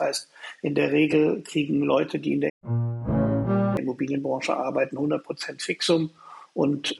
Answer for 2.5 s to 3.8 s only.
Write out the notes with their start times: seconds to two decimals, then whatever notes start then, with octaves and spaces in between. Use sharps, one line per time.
2.65 A#2
3.05 A1 C#3
3.44 A#2 G3